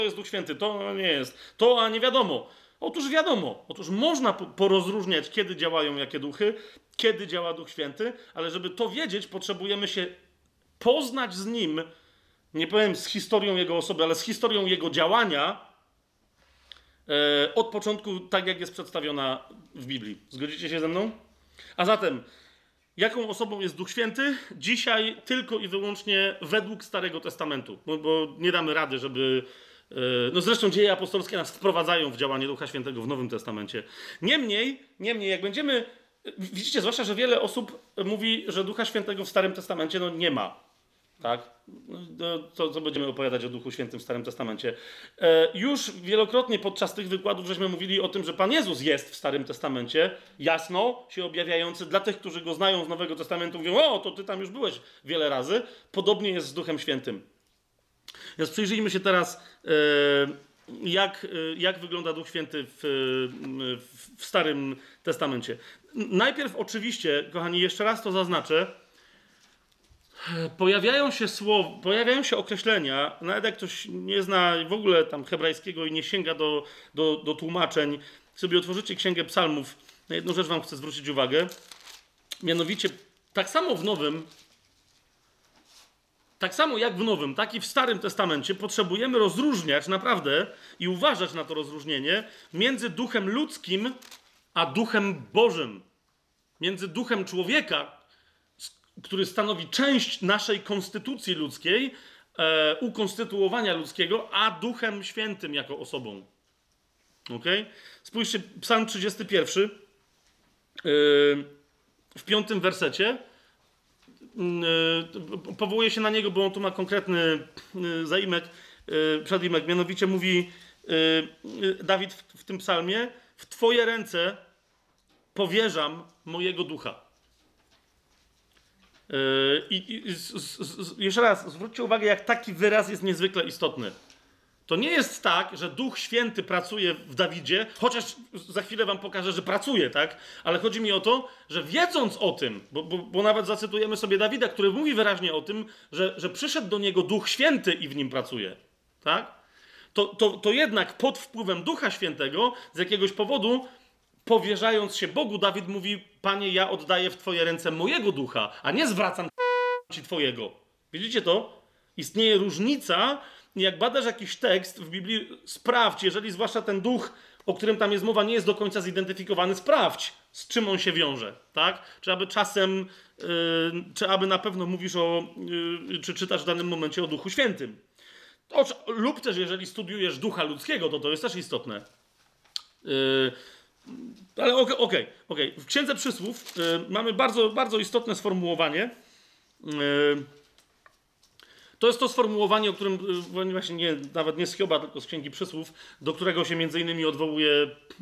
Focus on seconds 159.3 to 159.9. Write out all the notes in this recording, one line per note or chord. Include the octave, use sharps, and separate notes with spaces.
B4